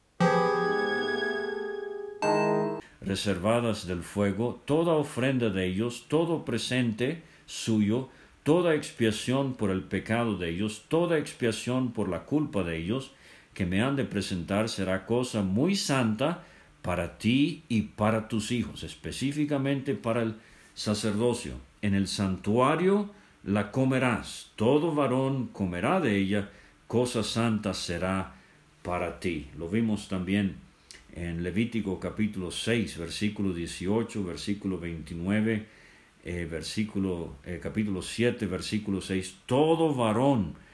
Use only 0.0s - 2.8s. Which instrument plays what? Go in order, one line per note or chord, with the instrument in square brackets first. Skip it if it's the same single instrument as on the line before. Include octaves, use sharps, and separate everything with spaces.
[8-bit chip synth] F3 [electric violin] B3 G#6 [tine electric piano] G4 G#4 [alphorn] B4
[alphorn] G#2
A3
[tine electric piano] D#3 G#3 D#4 [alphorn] E4 [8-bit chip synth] A5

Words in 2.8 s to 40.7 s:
reservadas del fuego, toda ofrenda de ellos, todo presente suyo, toda expiación por el pecado de ellos, toda expiación por la culpa de ellos, que me han de presentar será cosa muy santa para ti y para tus hijos, específicamente para el sacerdocio. En el santuario la comerás, todo varón comerá de ella, cosa santa será para ti. Lo vimos también en Levítico capítulo 6, versículo 18, versículo 29, eh, versículo, eh, capítulo 7, versículo 6, todo varón